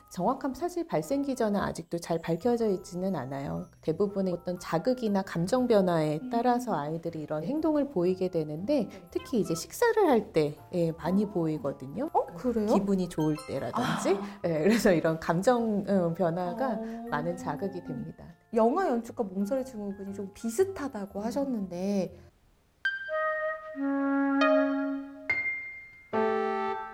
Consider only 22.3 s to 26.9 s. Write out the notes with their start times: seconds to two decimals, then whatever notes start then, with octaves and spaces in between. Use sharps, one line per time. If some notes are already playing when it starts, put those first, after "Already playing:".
22.85 G6
23.09 D#5
23.75 C#4
24.41 D#5
25.30 C7
26.13 A3 G4 A4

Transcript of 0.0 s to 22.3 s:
정확한 사실 발생 기전은 아직도 잘 밝혀져 있지는 않아요. 대부분의 어떤 자극이나 감정 변화에 따라서 아이들이 이런 행동을 보이게 되는데 특히 이제 식사를 할 때 많이 보이거든요. 어 그래요? 기분이 좋을 때라든지 예, 그래서 이런 감정 어, 변화가 어. 많은 자극이 됩니다. 영아 연축과 몸서리 증후군이 좀 비슷하다고 하셨는데